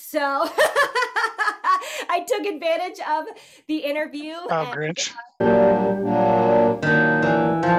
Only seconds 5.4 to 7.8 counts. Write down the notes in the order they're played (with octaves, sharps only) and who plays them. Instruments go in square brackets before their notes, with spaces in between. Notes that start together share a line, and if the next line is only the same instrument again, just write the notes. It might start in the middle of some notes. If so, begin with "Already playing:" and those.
Already playing: [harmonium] A#2 F#3 A#3 D4 [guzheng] G3
[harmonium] A#2 F#3 A#3 D4
[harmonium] A#2 F#3 A#3 D4 [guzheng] D#3
[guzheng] E3
[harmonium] A#2 [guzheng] F3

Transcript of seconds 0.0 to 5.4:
So I took advantage of the interview. Oh, and Grinch.